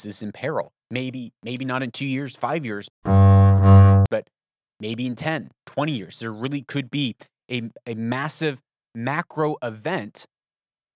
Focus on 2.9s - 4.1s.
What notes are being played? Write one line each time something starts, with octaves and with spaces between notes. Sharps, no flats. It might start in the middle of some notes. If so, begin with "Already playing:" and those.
G2
G2